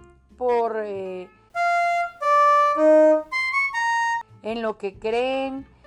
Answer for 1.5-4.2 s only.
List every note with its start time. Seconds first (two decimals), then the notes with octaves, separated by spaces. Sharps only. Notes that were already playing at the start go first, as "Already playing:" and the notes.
1.55 F5
2.22 D5
2.76 D#4
3.32 C6
3.53 C#6
3.74 A#5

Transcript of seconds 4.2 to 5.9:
en lo que creen,